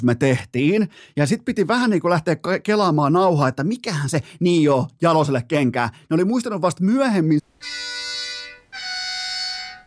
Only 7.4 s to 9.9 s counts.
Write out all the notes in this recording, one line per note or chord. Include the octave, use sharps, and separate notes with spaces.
D4 B4
G#3 B3 C4 F#5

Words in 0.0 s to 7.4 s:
me tehtiin, ja sitten piti vähän niin kuin lähteä kelaamaan nauhaa, että mikähän se niin jo Jaloselle kenkää. Ne oli muistanut vasta myöhemmin